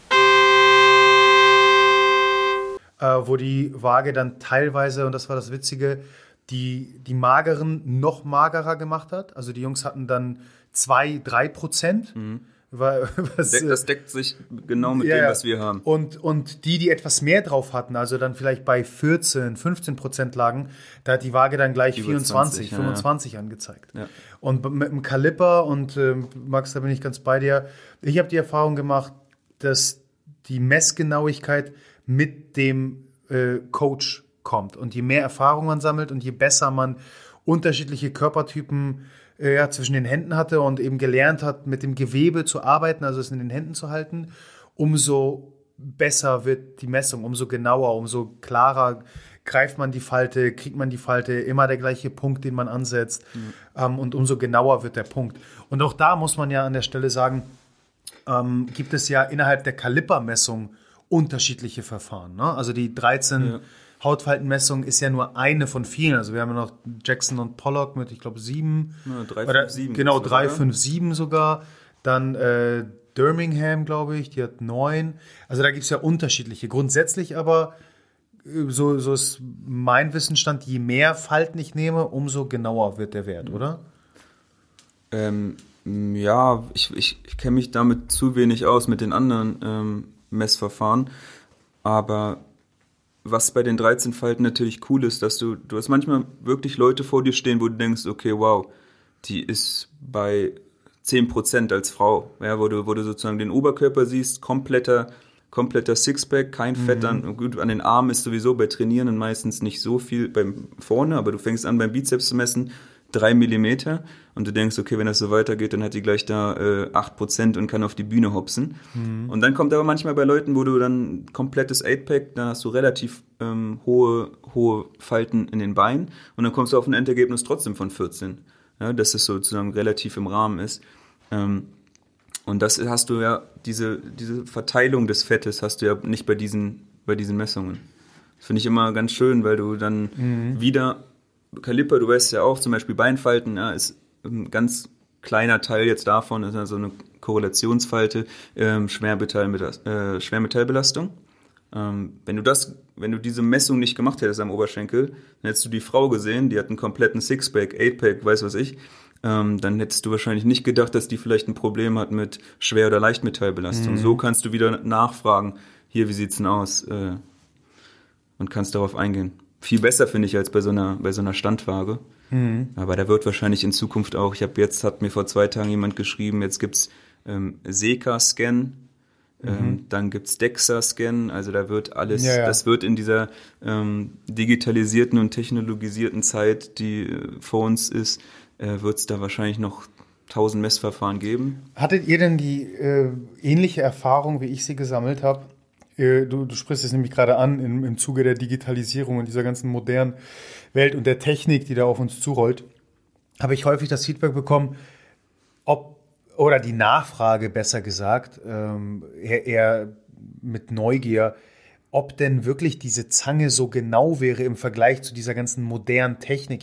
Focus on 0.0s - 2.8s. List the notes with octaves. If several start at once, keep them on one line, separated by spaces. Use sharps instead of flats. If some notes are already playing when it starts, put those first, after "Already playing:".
G4 C5